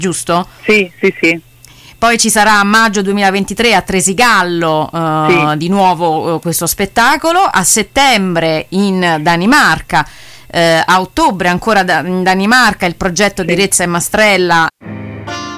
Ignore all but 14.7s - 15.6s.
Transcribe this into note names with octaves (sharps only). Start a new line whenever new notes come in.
E2 G#2 C3
D4 F4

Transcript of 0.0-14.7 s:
giusto? Sì, sì, sì. Poi ci sarà a maggio 2023 a Tresigallo eh, di nuovo eh, questo spettacolo, a settembre in Danimarca, eh, a ottobre ancora da- in Danimarca il progetto di Rezza e Mastrella